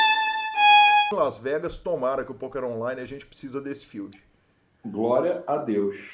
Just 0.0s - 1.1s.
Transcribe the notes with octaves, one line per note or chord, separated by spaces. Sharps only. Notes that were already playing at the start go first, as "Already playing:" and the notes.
Already playing: A5
G#5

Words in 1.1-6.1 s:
Las Vegas. Tomara que o Poker Online a gente precisa desse field. Glória a Deus.